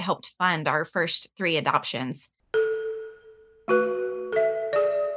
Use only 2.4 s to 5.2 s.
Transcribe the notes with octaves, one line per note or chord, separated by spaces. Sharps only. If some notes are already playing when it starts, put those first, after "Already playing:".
A4
A3 F#4 B4
A4 E5
G#4 D5